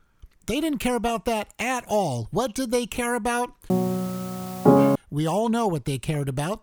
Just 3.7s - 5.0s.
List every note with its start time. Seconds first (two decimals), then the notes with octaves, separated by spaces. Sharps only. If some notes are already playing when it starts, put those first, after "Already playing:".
Already playing: B2 F#3
4.65 C#3 G#3 C#4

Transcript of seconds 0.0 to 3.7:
They didn't care about that at all. What did they care about?